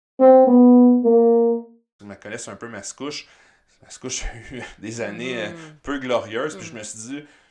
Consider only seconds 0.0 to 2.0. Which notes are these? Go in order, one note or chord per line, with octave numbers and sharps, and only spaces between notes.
C4
B3
A#3